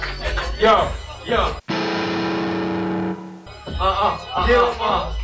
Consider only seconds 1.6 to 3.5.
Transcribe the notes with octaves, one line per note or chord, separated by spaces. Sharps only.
F#3 E4 G#4 A4 C5